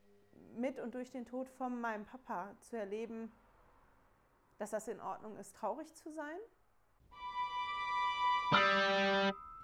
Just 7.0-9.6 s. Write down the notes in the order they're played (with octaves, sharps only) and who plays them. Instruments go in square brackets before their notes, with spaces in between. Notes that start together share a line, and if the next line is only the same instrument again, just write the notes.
[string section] B5 D6
[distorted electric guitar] G3 [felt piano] D#6 E6 C7